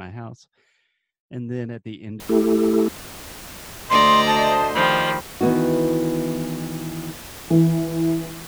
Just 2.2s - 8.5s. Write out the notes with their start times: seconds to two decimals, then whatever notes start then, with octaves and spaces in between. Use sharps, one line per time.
2.29 A3 E4 G4 A4
3.90 D2 C5 D5 D#5 A#5 C6
4.27 A5
4.74 D#3 F3 G3 B5
5.41 D#3 E3 B3 E4 F#4
7.50 E3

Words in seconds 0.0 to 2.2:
my house. And then at the end